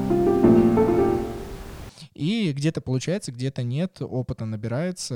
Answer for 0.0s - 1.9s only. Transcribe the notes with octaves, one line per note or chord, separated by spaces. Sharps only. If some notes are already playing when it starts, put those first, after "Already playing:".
Already playing: C3 G3
F4
G4
A#2 F3 A3
A4
F4
G4